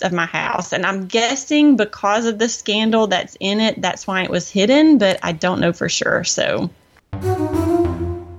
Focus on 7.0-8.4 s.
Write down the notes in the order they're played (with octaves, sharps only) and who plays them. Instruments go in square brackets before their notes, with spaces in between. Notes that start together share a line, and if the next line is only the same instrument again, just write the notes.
[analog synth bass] G2
[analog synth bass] G#2 [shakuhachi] F#4
[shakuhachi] D#4
[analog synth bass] F#2 [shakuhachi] E4
[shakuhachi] F4
[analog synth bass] F2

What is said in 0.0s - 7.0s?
of my house and i'm guessing because of the scandal that's in it that's why it was hidden but i don't know for sure so